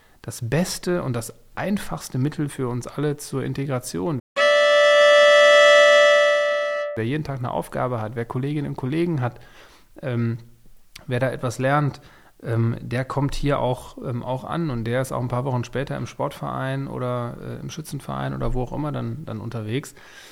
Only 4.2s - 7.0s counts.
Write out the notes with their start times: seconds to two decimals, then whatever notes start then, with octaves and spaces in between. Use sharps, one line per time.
4.36 D5 E5